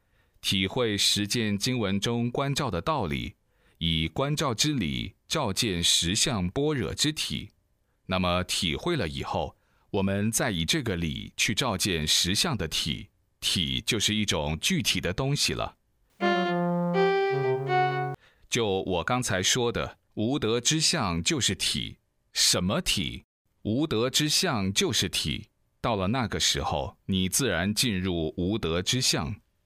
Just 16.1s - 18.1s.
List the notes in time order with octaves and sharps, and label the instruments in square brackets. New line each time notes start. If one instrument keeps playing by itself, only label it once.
[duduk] G3 [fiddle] F4
[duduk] F#3
F3
[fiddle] G4
[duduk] C#3
C3
C#3
[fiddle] F#4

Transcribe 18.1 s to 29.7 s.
就我刚才说的，无德之相就是体。什么体？无德之相就是体。到了那个时候，你自然进入无德之相，